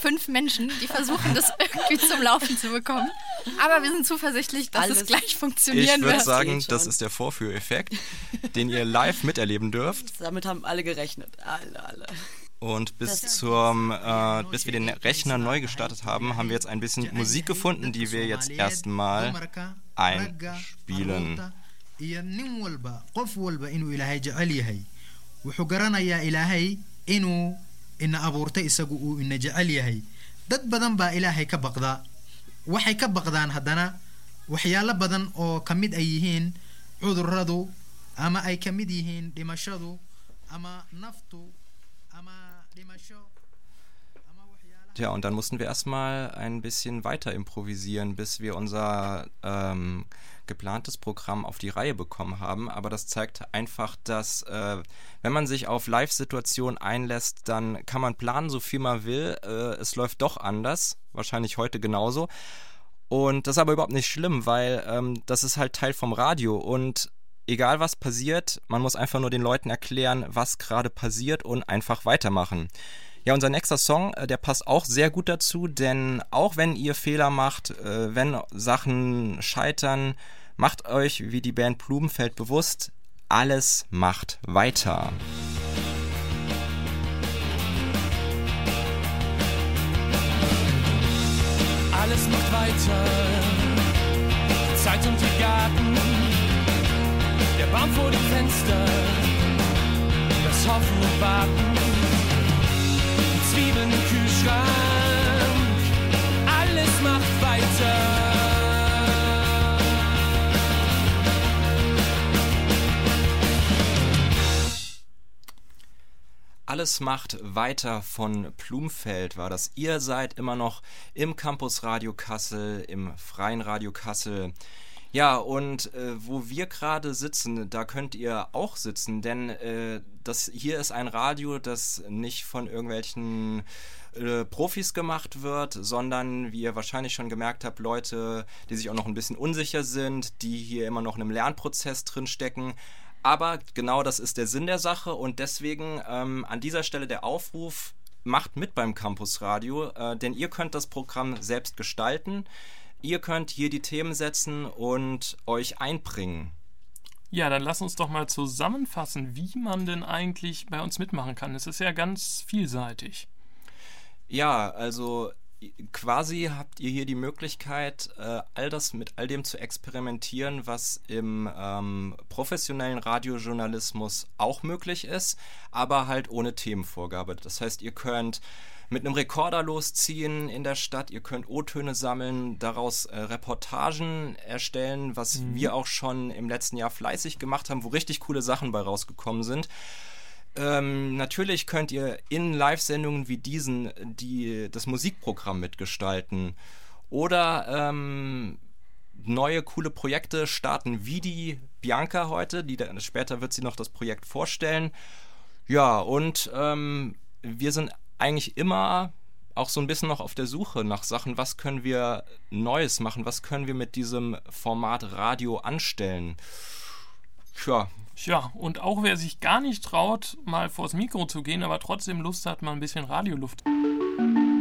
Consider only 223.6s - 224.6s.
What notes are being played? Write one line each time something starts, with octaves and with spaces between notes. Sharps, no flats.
D4
A4
F#4
A#3
D4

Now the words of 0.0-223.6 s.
fünf Menschen, die versuchen, das irgendwie zum Laufen zu bekommen. Aber wir sind zuversichtlich, dass Alles- es gleich funktionieren Ich würde wird. sagen, geht schon. das ist der Vorführeffekt, den ihr live miterleben dürft. Damit haben alle gerechnet. Alle, alle. Und bis zum, äh, bis wir den Rechner neu gestartet haben, haben wir jetzt ein bisschen Musik gefunden, die wir jetzt erstmal einspielen. Wuxuu garanayaa ilaahay inuu ina abuurtay isagu uu ina jecel yahay. Dad badan baa ilaahay ka baqdaa waxay ka baqdaan haddana waxyaalo badan oo ka mid ay yihiin cudurradu ama ay ka mid yihiin dhimashadu ama naftu ama dhimasho Tja, und dann mussten wir erstmal ein bisschen weiter improvisieren, bis wir unser ähm, geplantes Programm auf die Reihe bekommen haben. Aber das zeigt einfach, dass äh, wenn man sich auf Live-Situationen einlässt, dann kann man planen, so viel man will. Äh, es läuft doch anders, wahrscheinlich heute genauso. Und das ist aber überhaupt nicht schlimm, weil ähm, das ist halt Teil vom Radio und egal was passiert, man muss einfach nur den Leuten erklären, was gerade passiert und einfach weitermachen. Ja, unser nächster Song, äh, der passt auch sehr gut dazu, denn auch wenn ihr Fehler macht, äh, wenn Sachen scheitern, macht euch wie die Band Blumenfeld bewusst, alles macht weiter. Alles macht weiter. Zeit und die Garten. Der Baum vor dem Fenster. Das Hoffen und Warten. Zwiebeln Kühlschrank. Alles macht weiter. Alles macht weiter von Blumfeld war das. Ihr seid immer noch im Campus Radio Kassel, im Freien Radio Kassel. Ja, und äh, wo wir gerade sitzen, da könnt ihr auch sitzen, denn äh, das hier ist ein Radio, das nicht von irgendwelchen äh, Profis gemacht wird, sondern wie ihr wahrscheinlich schon gemerkt habt, Leute, die sich auch noch ein bisschen unsicher sind, die hier immer noch in einem Lernprozess drin stecken. Aber genau das ist der Sinn der Sache und deswegen ähm, an dieser Stelle der Aufruf, macht mit beim Campus Radio, äh, denn ihr könnt das Programm selbst gestalten. Ihr könnt hier die Themen setzen und euch einbringen. Ja, dann lass uns doch mal zusammenfassen, wie man denn eigentlich bei uns mitmachen kann. Es ist ja ganz vielseitig. Ja, also quasi habt ihr hier die Möglichkeit, äh, all das mit all dem zu experimentieren, was im ähm, professionellen Radiojournalismus auch möglich ist, aber halt ohne Themenvorgabe. Das heißt, ihr könnt mit einem Rekorder losziehen in der Stadt, ihr könnt O-Töne sammeln, daraus äh, Reportagen erstellen, was wir auch schon im letzten Jahr fleißig gemacht haben, wo richtig coole Sachen bei rausgekommen sind. Ähm, natürlich könnt ihr in Live-Sendungen wie diesen die, das Musikprogramm mitgestalten. Oder ähm, neue coole Projekte starten, wie die Bianca heute. Die, später wird sie noch das Projekt vorstellen. Ja, und ähm, wir sind eigentlich immer auch so ein bisschen noch auf der Suche nach Sachen, was können wir Neues machen, was können wir mit diesem Format Radio anstellen. Ja, Ja, und auch wer sich gar nicht traut, mal vors Mikro zu gehen, aber trotzdem Lust hat, mal ein bisschen Radioluft